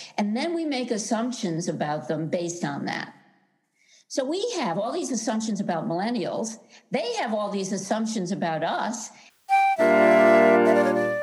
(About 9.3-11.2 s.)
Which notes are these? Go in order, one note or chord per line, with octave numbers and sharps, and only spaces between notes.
G5
A#2 G3 A#3 D4 F4 E5
E5
D5
C#5
D5